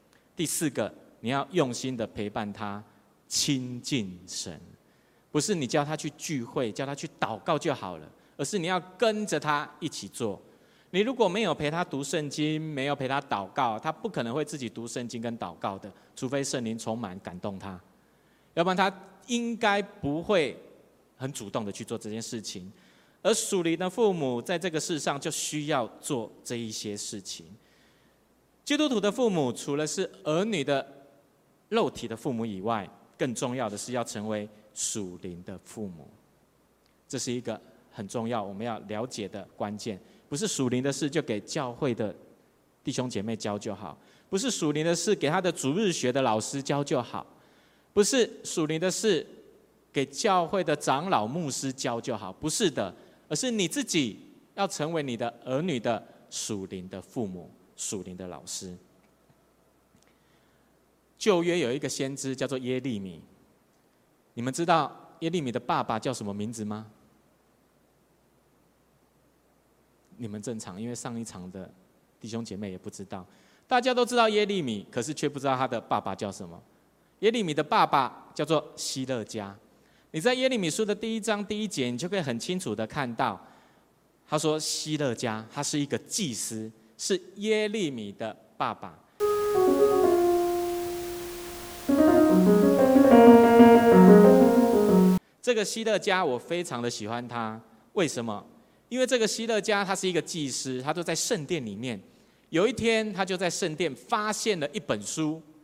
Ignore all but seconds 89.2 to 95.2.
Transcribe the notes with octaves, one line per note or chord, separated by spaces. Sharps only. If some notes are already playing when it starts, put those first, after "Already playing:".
Already playing: G#4
F#4
C#4
G#4
F#4
F4
C#4
D#4
F4
D#4
F#3
G#3
C#4
C4
C#4
C4
A#3
A#3
A#3
A#3
A#3
F#3
G#3
C4
A#3
A#3
G#3
F#3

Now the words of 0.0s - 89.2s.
第四个，你要用心的陪伴他亲近神，不是你叫他去聚会、叫他去祷告就好了，而是你要跟着他一起做。你如果没有陪他读圣经，没有陪他祷告，他不可能会自己读圣经跟祷告的，除非圣灵充满感动他，要不然他应该不会很主动的去做这件事情。而属灵的父母在这个世上就需要做这一些事情。基督徒的父母除了是儿女的肉体的父母以外，更重要的是要成为属灵的父母。这是一个很重要我们要了解的关键。不是属灵的事就给教会的弟兄姐妹教就好，不是属灵的事给他的主日学的老师教就好，不是属灵的事给教会的长老牧师教就好，不是的，而是你自己要成为你的儿女的属灵的父母、属灵的老师。旧约有一个先知叫做耶利米，你们知道耶利米的爸爸叫什么名字吗？你们正常，因为上一场的弟兄姐妹也不知道，大家都知道耶利米，可是却不知道他的爸爸叫什么。耶利米的爸爸叫做希勒家。你在耶利米书的第一章第一节，你就可以很清楚的看到，他说希勒家他是一个祭司，是耶利米的爸爸。